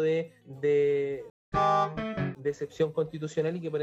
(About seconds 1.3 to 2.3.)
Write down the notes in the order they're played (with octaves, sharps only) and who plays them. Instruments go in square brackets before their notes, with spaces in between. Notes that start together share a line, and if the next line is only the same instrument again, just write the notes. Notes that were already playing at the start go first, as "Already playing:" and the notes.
[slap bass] D#3 [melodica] G#3 G4
[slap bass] A3 [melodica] E5
[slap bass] C#3 F#3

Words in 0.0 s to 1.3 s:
de, de,